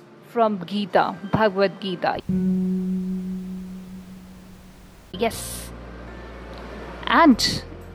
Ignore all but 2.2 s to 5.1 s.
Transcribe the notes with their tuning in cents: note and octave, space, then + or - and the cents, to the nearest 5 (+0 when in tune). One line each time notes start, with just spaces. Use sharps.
F#3 +5